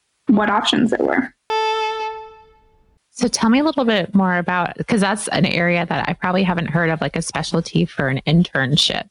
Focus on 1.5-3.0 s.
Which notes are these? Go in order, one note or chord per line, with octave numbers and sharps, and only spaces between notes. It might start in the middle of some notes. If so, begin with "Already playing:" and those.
Already playing: A4